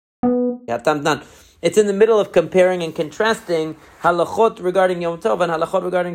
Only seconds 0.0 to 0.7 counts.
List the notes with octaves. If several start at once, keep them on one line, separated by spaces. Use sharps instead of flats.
B3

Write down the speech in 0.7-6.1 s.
Hatam Dan. It's in the middle of comparing and contrasting halachot regarding Yom Tov and halachot regarding